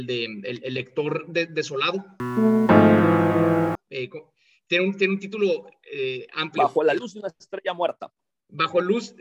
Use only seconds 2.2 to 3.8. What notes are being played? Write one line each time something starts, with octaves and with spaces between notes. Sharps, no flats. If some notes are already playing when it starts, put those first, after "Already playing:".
Already playing: B2
A3
G#1 G#2 F3 A3
E3
E3